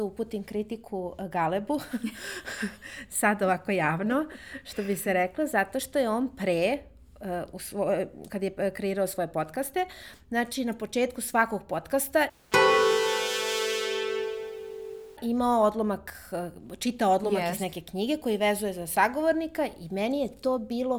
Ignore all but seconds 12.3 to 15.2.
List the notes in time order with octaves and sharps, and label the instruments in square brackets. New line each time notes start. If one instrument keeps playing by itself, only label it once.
[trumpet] A3 [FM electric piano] G4 A4 [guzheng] B4 [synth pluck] C5 A5 C#6